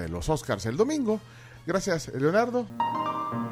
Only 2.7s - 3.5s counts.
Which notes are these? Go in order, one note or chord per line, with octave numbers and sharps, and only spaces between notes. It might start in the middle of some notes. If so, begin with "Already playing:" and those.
Already playing: A#2
A#5
D#4 C6
D6
A#2